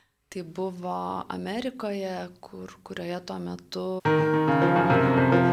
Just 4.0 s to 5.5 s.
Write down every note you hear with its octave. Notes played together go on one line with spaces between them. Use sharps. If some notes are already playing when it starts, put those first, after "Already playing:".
D#3 A#4
D#3
D#3
C#3
F3
F#2
C3 A#4
F2
C3
F3